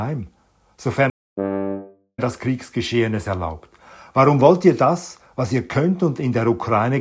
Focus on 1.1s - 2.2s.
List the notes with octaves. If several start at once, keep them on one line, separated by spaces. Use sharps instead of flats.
G2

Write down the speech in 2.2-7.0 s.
das Kriegsgeschehen es erlaubt? Warum wollt ihr das, was ihr könnt und in der Ukraine